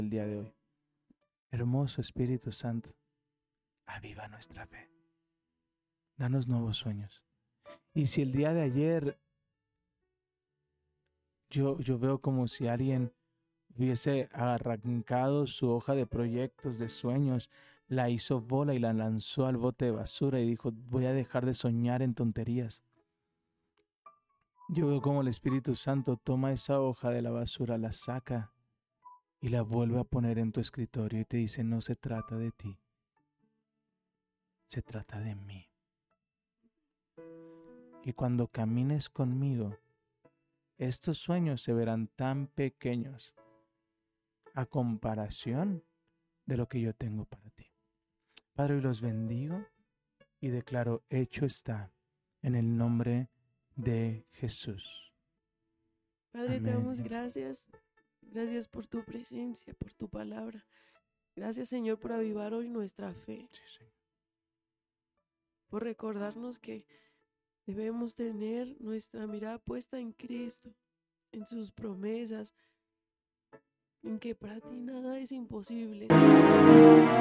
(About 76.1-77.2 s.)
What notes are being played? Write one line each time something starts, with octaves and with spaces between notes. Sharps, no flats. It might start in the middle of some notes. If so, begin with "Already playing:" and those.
Already playing: F#2 D#3 E3 G#3 D#4
B2 D#3 A#3 E4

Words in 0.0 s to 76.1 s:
el día de hoy. Hermoso Espíritu Santo, aviva nuestra fe. Danos nuevos sueños. Y si el día de ayer yo, yo veo como si alguien hubiese arrancado su hoja de proyectos, de sueños, la hizo bola y la lanzó al bote de basura y dijo, voy a dejar de soñar en tonterías. Yo veo como el Espíritu Santo toma esa hoja de la basura, la saca y la vuelve a poner en tu escritorio y te dice, no se trata de ti, se trata de mí. Y cuando camines conmigo, estos sueños se verán tan pequeños a comparación de lo que yo tengo para ti. Padre, los bendigo y declaro, hecho está en el nombre de Jesús. Padre, te damos gracias. Gracias por tu presencia, por tu palabra. Gracias, Señor, por avivar hoy nuestra fe, Sí, por recordarnos que debemos tener nuestra mirada puesta en Cristo, en sus promesas, en que para ti nada es imposible,